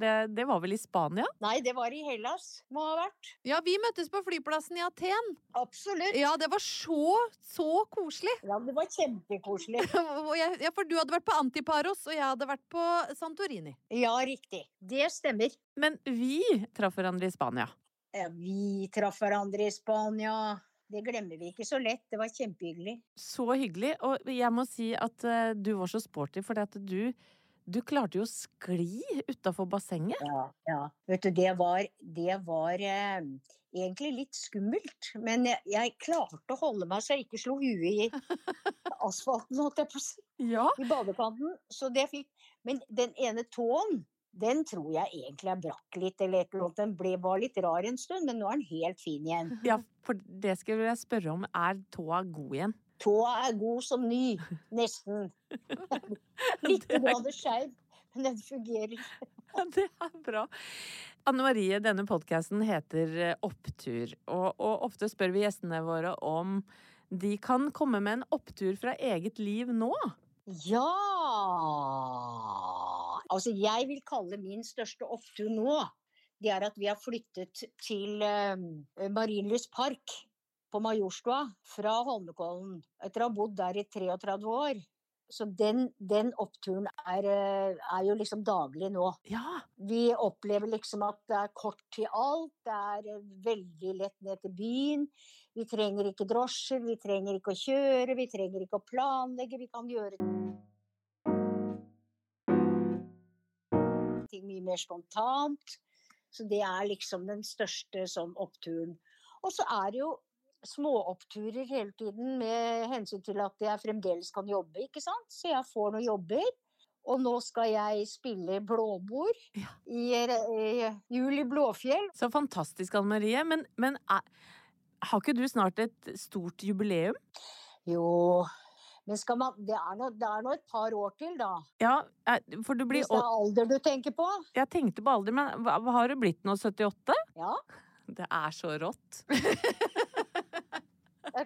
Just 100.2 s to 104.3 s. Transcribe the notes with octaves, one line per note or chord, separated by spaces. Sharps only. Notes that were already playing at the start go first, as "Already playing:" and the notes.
Already playing: G#2 F#3
G#2 F#3 A#3 D#4
G#2 F3 B3 F#4
B1 B2 A#3 D#4 A#4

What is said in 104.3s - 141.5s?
ting mye mer spontant. Så det er liksom den største sånn oppturen. Og så er det jo småoppturer hele tiden med hensyn til at jeg fremdeles kan jobbe, ikke sant. Så jeg får noen jobber. Og nå skal jeg spille blåbord Ja. i, i Jul i Blåfjell. så fantastisk, Anne Marie. Men, men er, har ikke du snart et stort jubileum? Jo, men skal man, det, er nå, er nå et par år til, da. Ja, er- for du blir Hvis det er alder du tenker på. Jeg tenkte på alder, men har du blitt nå? 78? Ja. Det er så rått. Jeg